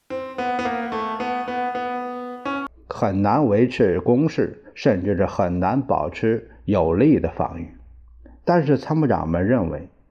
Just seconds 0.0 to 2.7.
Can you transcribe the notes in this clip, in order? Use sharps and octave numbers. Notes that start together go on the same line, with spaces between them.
C4
B3
B3
A#3
A3
B3
B3
B3
C#4